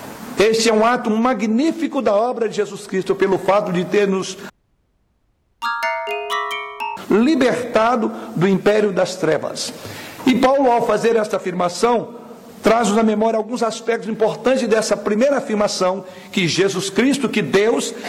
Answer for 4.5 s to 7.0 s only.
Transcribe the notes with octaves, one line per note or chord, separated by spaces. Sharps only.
A#5 D6 D#6 F6 G#6
E5 A#5 F#6 A6 C7 C#7
G#4 F5 D#7
B5 C#6 D6 E6 A#6 B6
C#7 D7 G7
A5 A#5